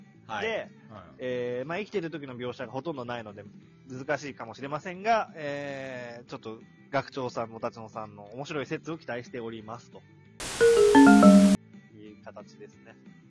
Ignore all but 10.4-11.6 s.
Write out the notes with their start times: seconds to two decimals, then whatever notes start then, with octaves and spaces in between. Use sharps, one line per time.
10.61 A#4
10.77 G#4
10.95 C#4
11.07 G#3
11.23 G3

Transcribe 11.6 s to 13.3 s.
いう形ですね。